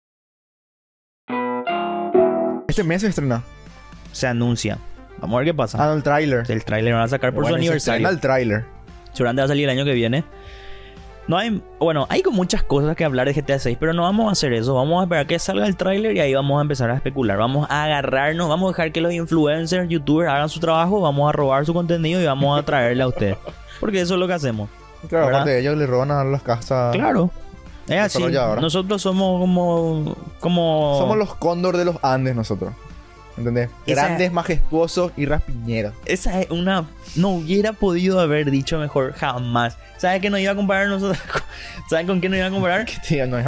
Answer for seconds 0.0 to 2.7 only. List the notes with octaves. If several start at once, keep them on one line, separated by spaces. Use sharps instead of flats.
B2 B4
G#2 F3 F5
E2 G#2 E3 F#4 E5